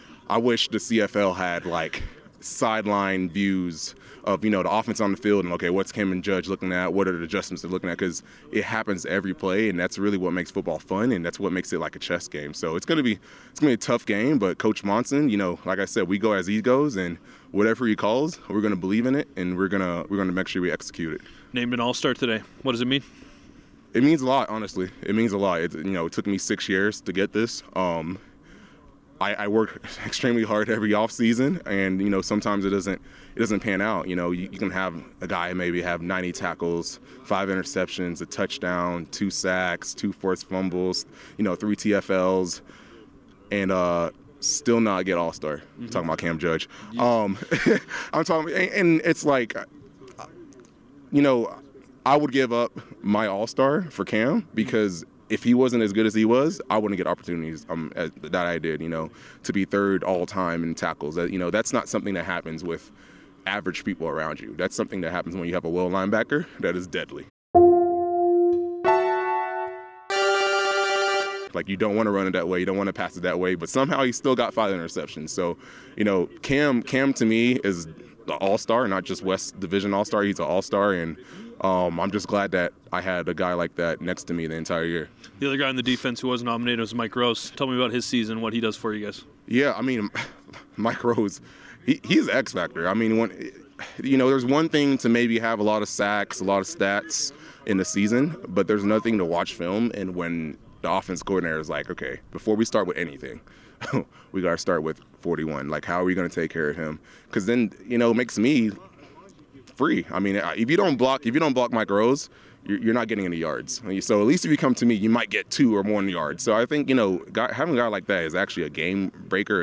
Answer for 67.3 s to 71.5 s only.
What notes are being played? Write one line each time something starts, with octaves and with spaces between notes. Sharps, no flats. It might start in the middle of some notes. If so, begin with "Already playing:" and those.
F4
F#4 E5 A5
G4 D5 F6